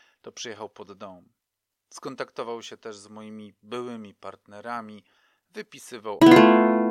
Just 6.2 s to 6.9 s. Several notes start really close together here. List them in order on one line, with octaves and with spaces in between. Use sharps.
E4 B3 F4 A3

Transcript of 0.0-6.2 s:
to przyjechał pod dom. Skontaktował się też z moimi byłymi partnerami, wypisywał